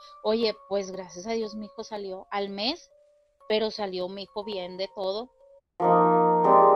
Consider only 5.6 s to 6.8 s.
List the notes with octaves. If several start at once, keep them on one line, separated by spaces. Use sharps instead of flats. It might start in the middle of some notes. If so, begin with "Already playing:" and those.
F3 A#3 D#4
G#3 C4 G4 D5